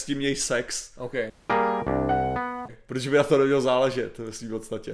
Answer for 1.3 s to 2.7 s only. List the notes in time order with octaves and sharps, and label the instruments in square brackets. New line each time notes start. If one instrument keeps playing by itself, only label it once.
[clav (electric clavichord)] G3 A#3 G#4 [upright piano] A#4
[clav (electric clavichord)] C2 [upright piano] D4
[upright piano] F#5
[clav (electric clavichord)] B3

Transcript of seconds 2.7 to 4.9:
protože by na to nemělo záležet ve svým podstatě.